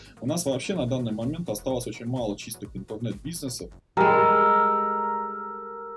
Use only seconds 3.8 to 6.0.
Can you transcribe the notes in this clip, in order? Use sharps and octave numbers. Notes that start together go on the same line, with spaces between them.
G3 G#3 A4 A#4